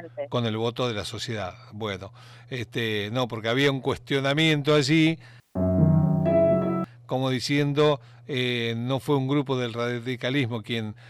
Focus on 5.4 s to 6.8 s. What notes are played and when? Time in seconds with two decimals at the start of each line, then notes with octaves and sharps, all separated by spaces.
5.55 F#2
5.78 D#3
6.03 F#2
6.26 C#3 E4 E5
6.50 F#3
6.61 E4 E5